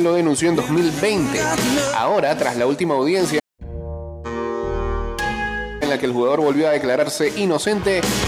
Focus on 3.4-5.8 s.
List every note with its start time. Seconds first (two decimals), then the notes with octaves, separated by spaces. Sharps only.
3.61 D#2 A#2 D#3
4.25 A#2 G4
4.63 D#1
5.19 A1 A2 G#4 B4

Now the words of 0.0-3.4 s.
lo denunció en 2020. Ahora, tras la última audiencia